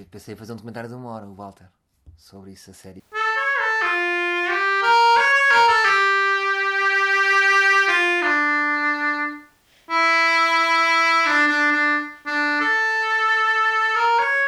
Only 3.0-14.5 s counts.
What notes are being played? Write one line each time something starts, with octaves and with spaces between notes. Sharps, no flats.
A4
C#5
A4
F4
G4
A#4
C#5
C#5
A#4
A4
G4
F4
D4
E4
D4
D4
D4
D4
A4
A#4
C#5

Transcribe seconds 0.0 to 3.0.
Pensei em fazer um documentário de uma hora, o Walter. Sobre isso, a série.